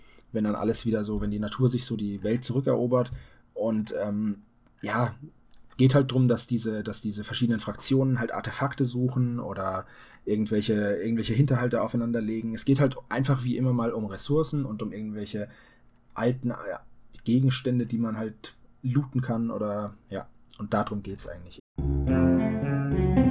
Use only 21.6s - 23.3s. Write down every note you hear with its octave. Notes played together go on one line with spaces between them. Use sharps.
C#2
F2 C3
A3
C#3
C#2 F#3
E2 B2 C4